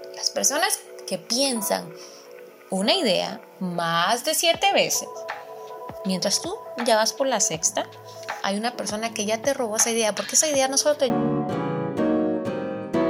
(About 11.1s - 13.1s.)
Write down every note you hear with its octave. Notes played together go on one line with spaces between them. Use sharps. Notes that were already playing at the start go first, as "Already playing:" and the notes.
Already playing: D2 D3 F#3 A#3 D4
C#3 E3 G3
F#3 A#3 D#4
D#3 G3 C4
D#3 F#3 B3 E4